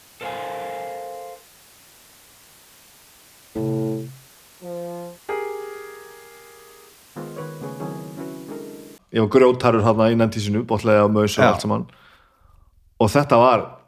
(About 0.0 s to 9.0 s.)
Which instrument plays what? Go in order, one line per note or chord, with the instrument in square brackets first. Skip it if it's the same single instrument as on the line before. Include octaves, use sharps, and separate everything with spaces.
[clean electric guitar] A4 A#4 C5 E5 F5 G#5
[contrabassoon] A2 [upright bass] C3 C4
[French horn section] F3
[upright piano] G4 G#4 A#4
[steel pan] D#3 G#3 B3 F4 C5
D#3 B4 C#5
C#3 A3 B3 G#4 B4 C#5
D#3 F#3 C4 E4 G#4 C#5
C#4 E4 F#4 B4
G#3 D4 E4 A4 A#4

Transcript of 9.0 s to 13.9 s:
ég var grjótarur hérna innan tísinu, botlega og maus og allt saman og þetta var,